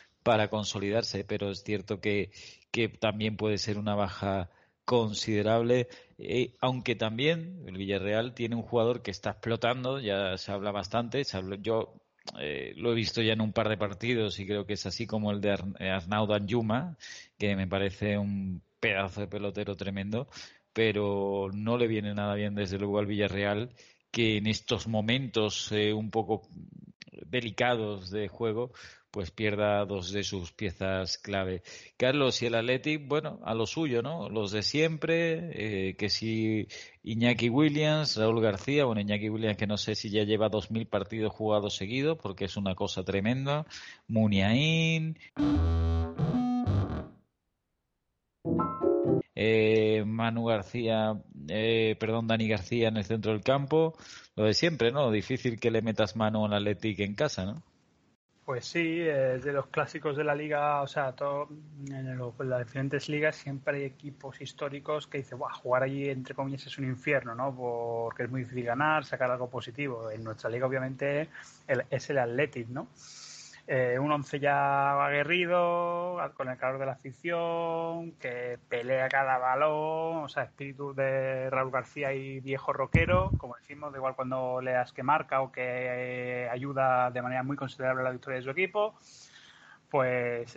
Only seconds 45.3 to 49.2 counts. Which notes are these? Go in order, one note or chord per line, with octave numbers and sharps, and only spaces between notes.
C2 D4
E2
B1 D3 E3
B3
G#1 D2 G2
D#1
F#2 A#2 E3
C6 E6
D#4 F4 G4 G#4 C#5
A2 C3 E3 C4 D#4 G4